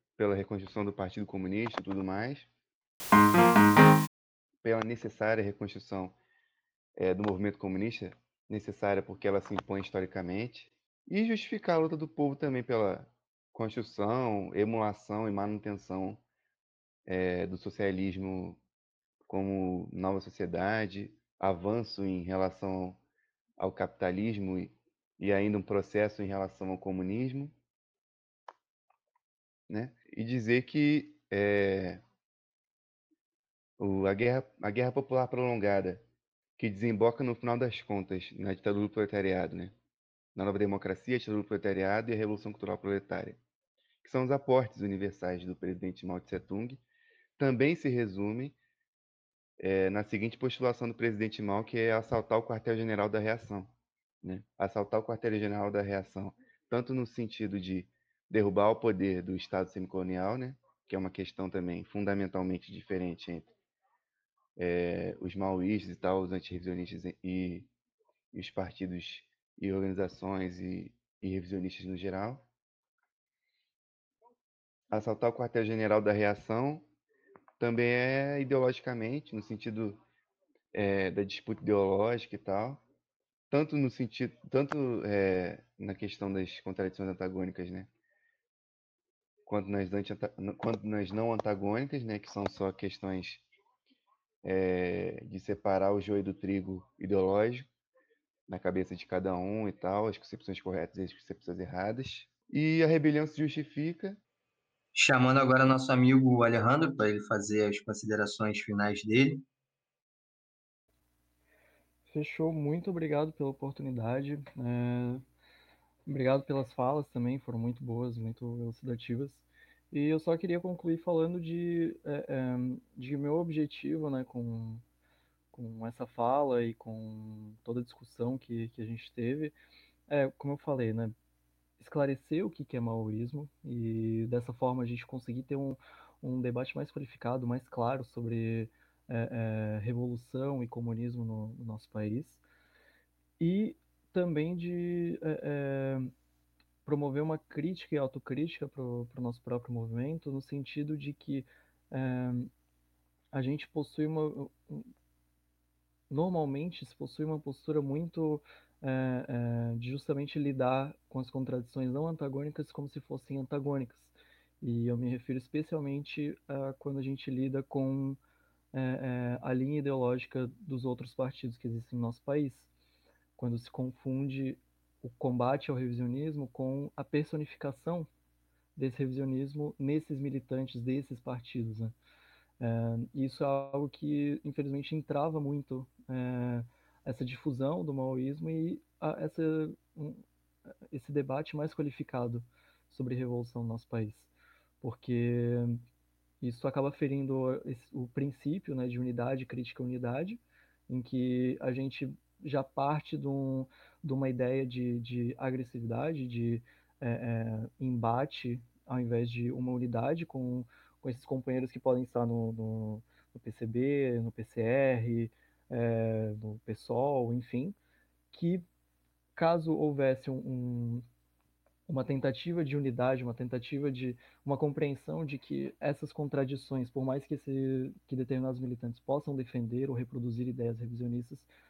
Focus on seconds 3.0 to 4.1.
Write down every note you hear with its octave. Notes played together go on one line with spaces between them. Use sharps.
G#2 C6
F3 A#3
G#2
D#3 G#3 C4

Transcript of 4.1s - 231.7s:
pela necessária reconstrução é, do movimento comunista, necessária porque ela se impõe historicamente, e justificar a luta do povo também pela construção, emulação e manutenção é, do socialismo como nova sociedade, avanço em relação ao capitalismo e, e ainda um processo em relação ao comunismo, né? E dizer que é, o, a, guerra, a guerra popular prolongada que desemboca no final das contas na ditadura do proletariado, né? Na nova democracia, a ditadura do proletariado e a revolução cultural proletária, que são os aportes universais do presidente Mao Tse Tung, também se resumem é, na seguinte postulação do presidente Mao, que é assaltar o quartel-general da reação. Né? Assaltar o quartel-general da reação, tanto no sentido de derrubar o poder do Estado semicolonial, né? que é uma questão também fundamentalmente diferente entre é, os maoístas e tal, os antirrevisionistas e e os partidos e organizações e, e revisionistas no geral. Assaltar o quartel-general da reação também é ideologicamente, no sentido é, da disputa ideológica e tal, tanto no sentido, tanto é, na questão das contradições antagônicas, né, quanto nas, quanto nas não antagônicas, né, que são só questões é, de separar o joio do trigo ideológico na cabeça de cada um e tal, as concepções corretas e as concepções erradas. E a rebelião se justifica. Chamando agora nosso amigo Alejandro para ele fazer as considerações finais dele. Fechou, muito obrigado pela oportunidade. É... Obrigado pelas falas também, foram muito boas, muito elucidativas. E eu só queria concluir falando de, é, é, de meu objetivo né, com, com essa fala e com toda a discussão que, que a gente teve. É, como eu falei, né, esclarecer o que é maoísmo e dessa forma a gente conseguir ter um, um debate mais qualificado, mais claro sobre é, é, revolução e comunismo no, no, nosso país. E também de é, é promover uma crítica e autocrítica para o nosso próprio movimento, no sentido de que é, a gente possui uma. Normalmente se possui uma postura muito é, é, de justamente lidar com as contradições não antagônicas como se fossem antagônicas. E eu me refiro especialmente a quando a gente lida com a linha ideológica dos outros partidos que existem no nosso país. Quando se confunde o combate ao revisionismo com a personificação desse revisionismo nesses militantes desses partidos. Né? É, isso é algo que, infelizmente, entrava muito é, essa difusão do maoísmo e a, essa, um, esse debate mais qualificado sobre revolução no nosso país. Porque isso acaba ferindo esse, o princípio né, de unidade, crítica unidade, em que a gente já parte de, um, de uma ideia de, de agressividade, de é, é, embate, ao invés de uma unidade com, com esses companheiros que podem estar no, no, no PCB, no PCR, é, no PSOL, enfim, que caso houvesse um, um, uma tentativa de unidade, uma tentativa de uma compreensão de que essas contradições, por mais que, que determinados militantes possam defender ou reproduzir ideias revisionistas,